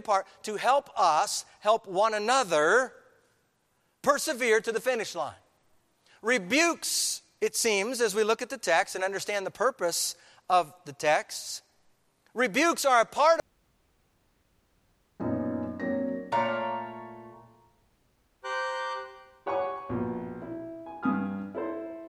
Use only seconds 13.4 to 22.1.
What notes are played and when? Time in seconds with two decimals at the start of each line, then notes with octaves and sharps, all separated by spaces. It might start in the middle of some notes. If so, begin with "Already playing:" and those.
15.20 F#2 A#2 B3 C#4 D#4
15.80 F#3 A#3 C4 D4 C#5 A#6
16.32 A#2 A3 C#5 F5 A#5
18.44 G4 C5 A#5 D6 F#6 G6
19.46 G4 C#5 F#5 G#5 A#5 C#6
19.89 A#1 B2
20.42 E4
20.86 G#5
21.03 G2 G#5 D#6 F6
21.55 E4 A4 C5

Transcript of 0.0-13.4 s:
part to help us help one another persevere to the finish line. Rebukes, it seems, as we look at the text and understand the purpose of the texts, Rebukes are a part